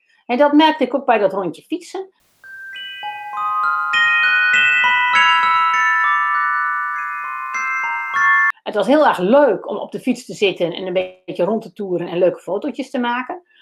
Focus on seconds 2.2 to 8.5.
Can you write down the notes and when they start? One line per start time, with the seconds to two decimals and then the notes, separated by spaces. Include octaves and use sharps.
2.44 G6
2.73 B6 D#7 F#7
3.03 G#5
3.33 C6 D#6
3.63 F6
3.93 A#6 D#7 G7
4.23 F#6
4.53 B6 E7 G7
4.84 B5
5.13 E6 G#6 C#7 F7
5.43 E6
5.74 A6 C#7 F7
6.04 D6
6.33 F#6 A#6
6.64 E6
6.94 G#6 C7 D#7
7.24 C6
7.53 E6 G6 C7 E7
7.84 A#5
8.14 C#6 F6 A6 C7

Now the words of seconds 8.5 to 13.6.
Het was heel erg leuk om op de fiets te zitten en een beetje rond te toeren en leuke fotootjes te maken.